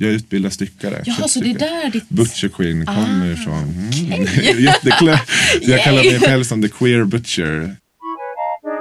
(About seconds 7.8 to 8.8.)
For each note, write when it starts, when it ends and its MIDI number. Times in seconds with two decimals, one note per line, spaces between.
8.01 8.12 64
8.01 8.12 83
8.01 8.12 85
8.15 8.32 71
8.15 8.32 73
8.15 8.32 80
8.35 8.53 75
8.35 8.53 77
8.35 8.53 81
8.35 8.53 82
8.63 8.78 62
8.63 8.78 63
8.63 8.78 68
8.63 8.78 75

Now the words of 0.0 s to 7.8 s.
Jag utbildar styckare. Jaha, så det är där ditt... Butcher Queen kommer ifrån. Mm. Jätteklä. Så jag kallar mig själv som the queer butcher.